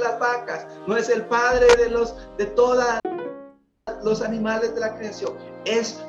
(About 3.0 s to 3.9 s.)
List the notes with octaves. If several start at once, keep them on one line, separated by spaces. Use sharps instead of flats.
F#4
F4
B4
C#4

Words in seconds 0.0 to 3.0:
las vacas, no es el Padre de, los, de todos